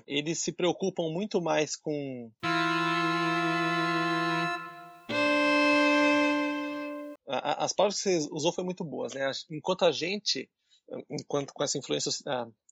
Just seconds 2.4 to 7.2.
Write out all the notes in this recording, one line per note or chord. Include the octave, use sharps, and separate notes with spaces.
E3 F4 E6
D4 C5